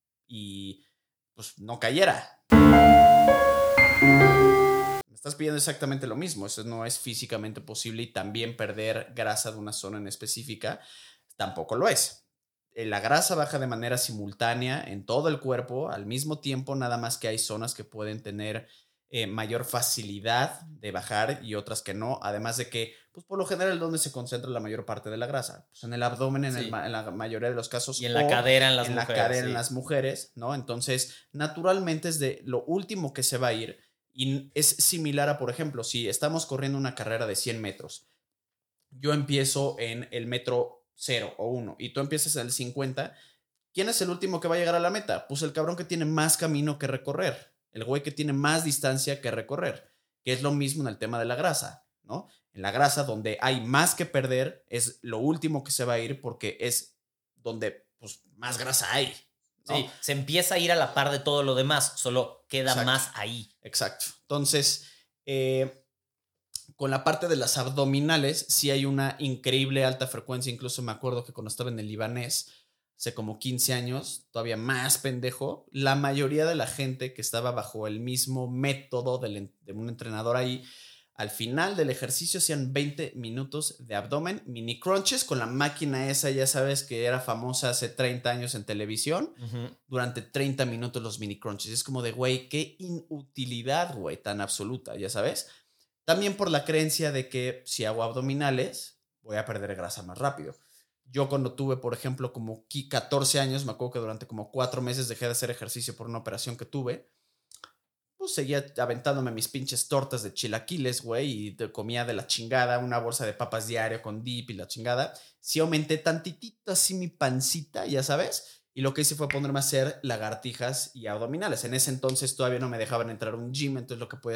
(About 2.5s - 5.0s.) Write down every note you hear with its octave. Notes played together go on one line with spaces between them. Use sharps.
D2
F5
C#5
C7
C#3
G4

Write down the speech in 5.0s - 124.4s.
Me estás pidiendo exactamente lo mismo. Eso no es físicamente posible y también perder grasa de una zona en específica tampoco lo es. Eh, la grasa baja de manera simultánea en todo el cuerpo al mismo tiempo, nada más que hay zonas que pueden tener eh, mayor facilidad de bajar y otras que no, además de que, pues por lo general, ¿dónde se concentra la mayor parte de la grasa? Pues en el abdomen en, la mayoría de los casos. Y en la cadera en las en mujeres. la cadera en las mujeres, ¿no? Entonces, naturalmente es de lo último que se va a ir y es similar a, por ejemplo, si estamos corriendo una carrera de 100 metros, yo empiezo en el metro 0 o 1 y tú empiezas en el 50, ¿quién es el último que va a llegar a la meta? Pues el cabrón que tiene más camino que recorrer, el güey que tiene más distancia que recorrer, que es lo mismo en el tema de la grasa, ¿no? En la grasa donde hay más que perder es lo último que se va a ir porque es donde pues, más grasa hay. Sí, se empieza a ir a la par de todo lo demás, solo queda más ahí. Exacto. Entonces, eh, con la parte de las abdominales, sí hay una increíble alta frecuencia. Incluso me acuerdo que cuando estaba en el libanés, hace como 15 años, todavía más pendejo, la mayoría de la gente que estaba bajo el mismo método de un entrenador ahí, al final del ejercicio hacían 20 minutos de abdomen, mini crunches con la máquina esa, ya sabes que era famosa hace 30 años en televisión, durante 30 minutos los mini crunches. Es como de, güey, qué inutilidad, güey, tan absoluta, ya sabes. También por la creencia de que si hago abdominales, voy a perder grasa más rápido. Yo cuando tuve, por ejemplo, como 14 años, me acuerdo que durante como cuatro meses dejé de hacer ejercicio por una operación que tuve, pues seguía aventándome mis pinches tortas de chilaquiles, güey, y comía de la chingada, una bolsa de papas diario con dip y la chingada. Sí aumenté tantitito así mi pancita, ya sabes, y lo que hice fue ponerme a hacer lagartijas y abdominales. En ese entonces todavía no me dejaban entrar a un gym, entonces lo que podía